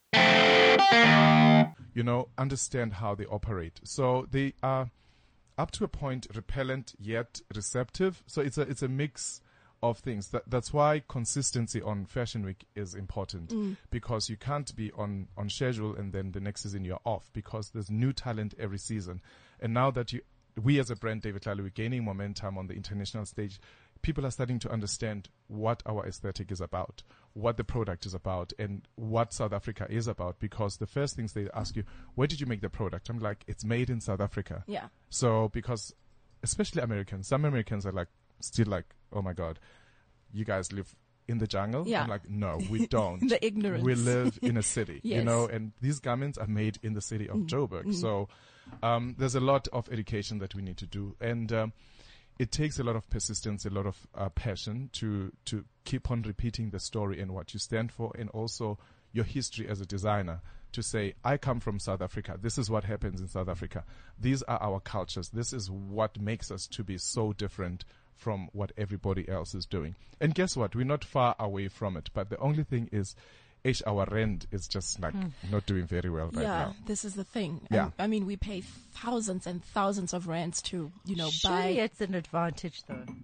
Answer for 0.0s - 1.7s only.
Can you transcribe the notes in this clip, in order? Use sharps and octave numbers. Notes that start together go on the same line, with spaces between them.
A3 C4
G4
A#3
D#2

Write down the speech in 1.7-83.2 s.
you know, understand how they operate. So they are up to a point repellent yet receptive. So it's a, it's a mix of things. That, that's why consistency on Fashion Week is important mm. because you can't be on, on schedule and then the next season you're off because there's new talent every season. And now that you, we as a brand, David Tlale, we're gaining momentum on the international stage. People are starting to understand what our aesthetic is about, what the product is about, and what South Africa is about. Because the first things they ask you, where did you make the product? I'm like, it's made in South Africa. Yeah. So because, especially Americans, some Americans are like, still like, oh my God, you guys live in the jungle? Yeah. I'm like, no, we don't. The ignorance. We live in a city, you know, and these garments are made in the city of Joburg. So, um, there's a lot of education that we need to do. And, um, it takes a lot of persistence, a lot of uh, passion to to keep on repeating the story and what you stand for, and also your history as a designer. To say, I come from South Africa. This is what happens in South Africa. These are our cultures. This is what makes us to be so different from what everybody else is doing. And guess what? We're not far away from it. But the only thing is, H, our rent is just like not doing very well right yeah, now. this is the thing. Yeah. And, I mean, we pay thousands and thousands of rands to, you know, Surely buy it's an advantage though